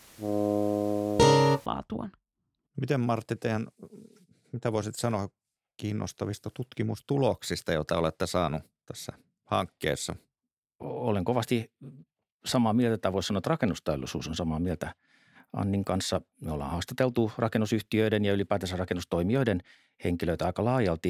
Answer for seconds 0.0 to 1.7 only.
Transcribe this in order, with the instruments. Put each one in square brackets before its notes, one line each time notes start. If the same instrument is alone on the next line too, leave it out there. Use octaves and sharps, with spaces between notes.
[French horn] G#2
[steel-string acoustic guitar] C#3 D4 A#4